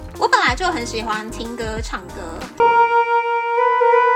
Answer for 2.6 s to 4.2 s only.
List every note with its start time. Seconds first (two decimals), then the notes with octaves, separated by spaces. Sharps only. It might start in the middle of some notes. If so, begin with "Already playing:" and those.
Already playing: A#4
3.57 B4
3.81 A#4
3.92 B4